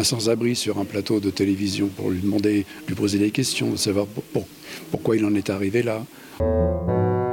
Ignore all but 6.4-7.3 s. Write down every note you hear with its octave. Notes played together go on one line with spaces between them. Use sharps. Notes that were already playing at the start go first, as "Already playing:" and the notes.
Already playing: E2 A2
F3
G#2 B2